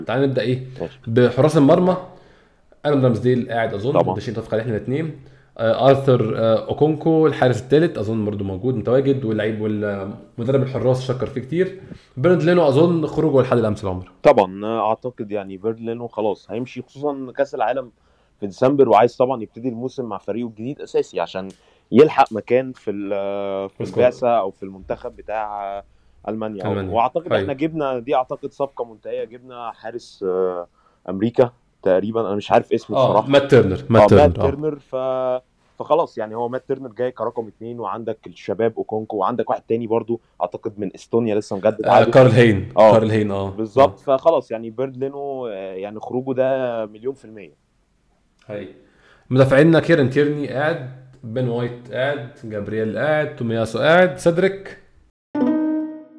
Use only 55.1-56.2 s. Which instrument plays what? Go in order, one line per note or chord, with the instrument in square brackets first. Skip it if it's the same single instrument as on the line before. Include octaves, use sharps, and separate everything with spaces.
[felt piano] D4
B3
D#4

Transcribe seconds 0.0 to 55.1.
تعال نبدأ إيه. بحراس المرمى. آدم رامزديل قاعد أظن طبعا. نتفق عليه إحنا الاثنين آه آرثر آه أوكونكو الحارس الثالث أظن برضه موجود متواجد واللعيب والمدرب الحراس شكر فيه كتير. بيرند لينو أظن خروجه لحد الأمس العمر. طبعا أعتقد يعني بيرند لينو خلاص هيمشي خصوصا كأس العالم في ديسمبر وعايز طبعا يبتدي الموسم مع فريقه الجديد أساسي عشان يلحق مكان في في. البعثة أو في المنتخب بتاع ألمانيا. ألمانيا. واعتقد. إحنا جبنا دي أعتقد صفقة منتهية. جبنا حارس آه، أمريكا تقريبا. أنا مش عارف اسمه آه بصراحة. مات تيرنر آه مات مات تيرنر آه. تيرنر ف فخلاص يعني هو مات تيرنر جاي كرقم اثنين وعندك الشباب أوكونكو. وعندك واحد تاني برضو أعتقد من إستونيا لسه مجدد آه. كارل هين. آه. كارل هين آه. بالظبط. فخلاص يعني بيرند لينو آه، يعني خروجه ده مليون في المية. هاي مدافعينا كيرن تيرني قاعد. بن وايت قاعد جابرييل قاعد تومياسو قاعد سيدريك؟